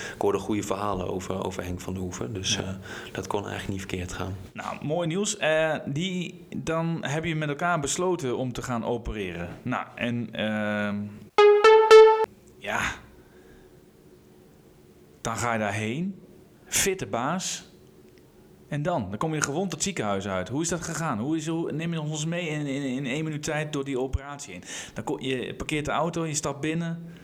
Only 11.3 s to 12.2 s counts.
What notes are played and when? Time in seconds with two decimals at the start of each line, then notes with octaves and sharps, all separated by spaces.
11.38 G#4
11.64 A4
11.91 A4